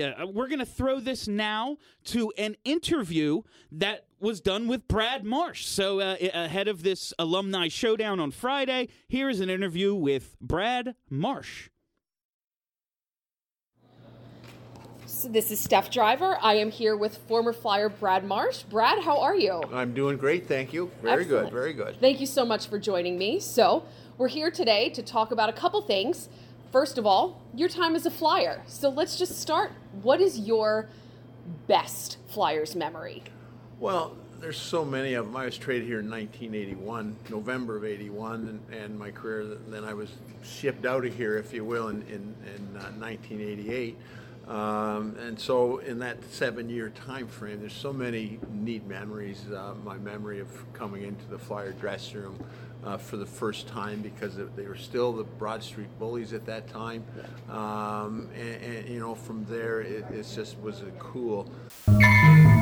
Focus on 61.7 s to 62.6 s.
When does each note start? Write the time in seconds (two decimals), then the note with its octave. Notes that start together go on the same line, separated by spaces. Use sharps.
61.88 G#2
62.00 B5 A6 C7 C#7
62.23 D#3
62.45 A2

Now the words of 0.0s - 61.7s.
Uh, We're gonna throw this now to an interview that was done with Brad Marsh. So uh, ahead of this alumni showdown on Friday, here is an interview with Brad Marsh. This is Steph Driver. I am here with former Flyer Brad Marsh. Brad, how are you? I'm doing great, thank you. Very Excellent. good, very good. Thank you so much for joining me. So, we're here today to talk about a couple things. First of all, your time as a Flyer. So, let's just start. What is your best Flyers memory? Well, there's so many of them. I was traded here in 1981, November of 81, and, and my career. Then I was shipped out of here, if you will, in in, in uh, 1988. Um, and so, in that seven-year time frame, there's so many neat memories. Uh, my memory of coming into the Flyer dressing room uh, for the first time because they were still the Broad Street Bullies at that time, um, and, and you know, from there, it, it just was a cool